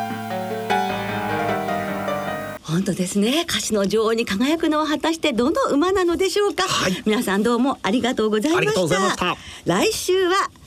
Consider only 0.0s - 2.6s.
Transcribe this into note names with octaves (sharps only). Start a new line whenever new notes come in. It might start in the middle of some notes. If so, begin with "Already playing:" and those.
Already playing: A2 F5 G5
A2
F#3
A3
G3 F#5 G#5
A1
G#2
D#3
F5
G3 E5 F#5
G1 D#5 F5
G2
D3 D5
G#1 D#5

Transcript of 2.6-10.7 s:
本当ですね。歌手の女王に輝くのは果たしてどの馬なのでしょうか、はい、皆さんどうもありがとうございました。来週は